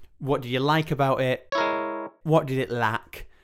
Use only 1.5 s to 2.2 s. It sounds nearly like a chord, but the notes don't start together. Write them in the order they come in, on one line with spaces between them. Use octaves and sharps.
C#5 E4 A#4 G#3